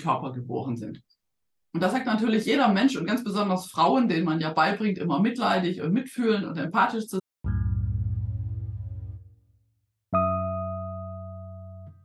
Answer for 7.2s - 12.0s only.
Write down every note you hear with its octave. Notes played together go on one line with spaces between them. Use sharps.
C2 F#2 A2
F#2 E5 D#6